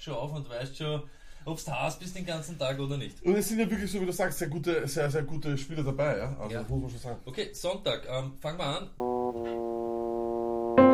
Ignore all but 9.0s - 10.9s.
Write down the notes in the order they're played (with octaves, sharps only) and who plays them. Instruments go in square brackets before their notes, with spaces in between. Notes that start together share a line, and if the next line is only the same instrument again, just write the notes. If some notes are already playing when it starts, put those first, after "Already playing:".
Already playing: [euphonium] B2
A#2
[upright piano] C4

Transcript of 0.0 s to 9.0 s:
schon auf und weißt schon, ob du hast bist den ganzen Tag oder nicht. Und es sind ja wirklich, so wie du sagst, sehr gute, sehr, sehr gute Spieler dabei, ja. Also Ja. muss man schon sagen. Okay, Sonntag, ähm, fangen wir an.